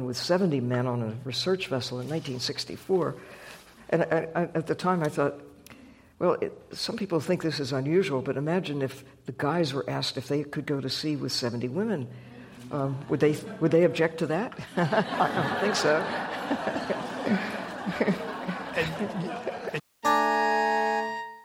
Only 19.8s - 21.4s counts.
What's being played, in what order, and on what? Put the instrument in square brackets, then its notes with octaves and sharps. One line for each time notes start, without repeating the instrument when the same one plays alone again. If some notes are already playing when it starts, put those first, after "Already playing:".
[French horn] A3 [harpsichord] D4 [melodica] G#5 [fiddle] A#5